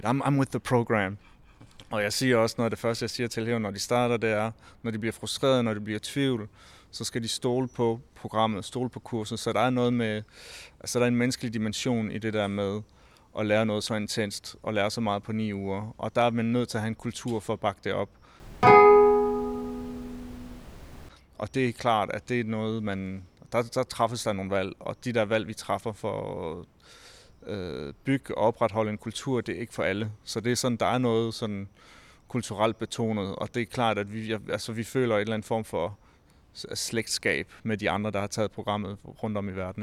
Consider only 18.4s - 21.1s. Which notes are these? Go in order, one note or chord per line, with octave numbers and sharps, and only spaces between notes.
B3 G#4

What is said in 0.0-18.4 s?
I'm, I'm with the program. Og jeg siger også, noget af det første, jeg siger til eleverne, når de starter, det er, når de bliver frustrerede, når de bliver i tvivl, så skal de stole på programmet, stole på kurset. Så der er noget med, altså der er en menneskelig dimension i det der med at lære noget så intenst, og lære så meget på ni uger. Og der er man nødt til at have en kultur for at bakke det op.